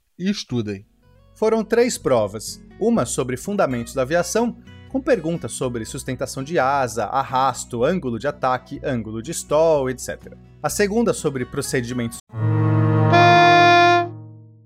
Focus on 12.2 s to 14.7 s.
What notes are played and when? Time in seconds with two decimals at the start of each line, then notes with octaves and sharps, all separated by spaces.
12.37 A2 D#3
13.13 F4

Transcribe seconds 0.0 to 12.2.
e estudem. Foram três provas: uma sobre fundamentos da aviação, com perguntas sobre sustentação de asa, arrasto, ângulo de ataque, ângulo de stall, etc. A segunda sobre procedimentos